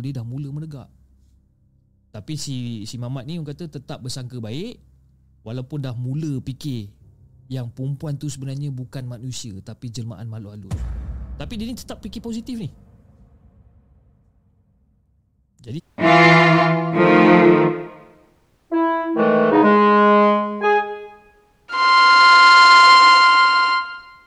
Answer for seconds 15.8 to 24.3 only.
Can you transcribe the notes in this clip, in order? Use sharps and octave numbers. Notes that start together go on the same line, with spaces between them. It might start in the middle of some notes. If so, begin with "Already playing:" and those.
E3 F4
D#3 F3 A3
E4
A2 D#3 E3 G#3 A3
E2 C#3 D#4
G#3
G#4 G#5
C6 F6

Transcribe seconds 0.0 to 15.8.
dia dah mula menegak Tapi si si Mamat ni orang kata tetap bersangka baik Walaupun dah mula fikir Yang perempuan tu sebenarnya bukan manusia Tapi jelmaan makhluk halus Tapi dia ni tetap fikir positif ni jadi